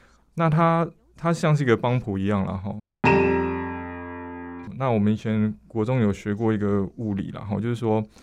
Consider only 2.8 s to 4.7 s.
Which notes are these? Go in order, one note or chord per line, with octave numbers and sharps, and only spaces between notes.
F2 G3 A#5 D#7 E7